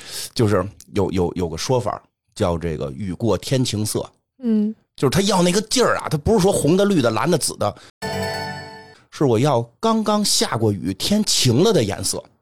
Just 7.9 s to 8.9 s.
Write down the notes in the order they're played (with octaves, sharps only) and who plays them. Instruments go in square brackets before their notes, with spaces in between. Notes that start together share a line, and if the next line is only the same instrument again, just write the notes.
[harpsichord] G2 D3 A3 F#5 A5
G5 B5
F#5 A5
F#5 A5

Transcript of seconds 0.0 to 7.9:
就是有有有个说法叫这个雨过天晴色，嗯，就是他要那个劲儿啊，他不是说红的、绿的、蓝的、紫的，